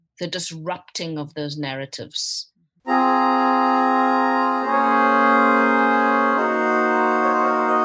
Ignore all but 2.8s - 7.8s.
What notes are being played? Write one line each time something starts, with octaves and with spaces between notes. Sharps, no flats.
C4 F4 G#4 A#5
A#3 C#4 G#4 C5
C#5
C5
A#3 D#4 F#4 C5
C#5
C5
A#4
C5
D#5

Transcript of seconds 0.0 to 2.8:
the disrupting of those narratives